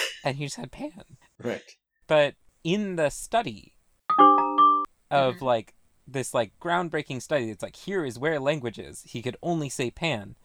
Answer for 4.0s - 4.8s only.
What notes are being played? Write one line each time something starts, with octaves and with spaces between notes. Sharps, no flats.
D#6
D4 G4 C5 D6
A#5
D6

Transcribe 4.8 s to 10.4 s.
of Mhm. like this like groundbreaking study, it's like here is where language is. He could only say Pan.